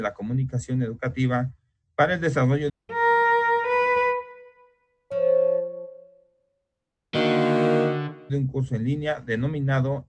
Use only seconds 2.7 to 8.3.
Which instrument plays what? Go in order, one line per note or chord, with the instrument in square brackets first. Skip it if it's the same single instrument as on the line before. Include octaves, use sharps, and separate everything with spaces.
[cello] A#4
B4
[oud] F3 [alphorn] C#5
[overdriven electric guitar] D3 [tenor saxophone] D#3 [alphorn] A#3 [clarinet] F#4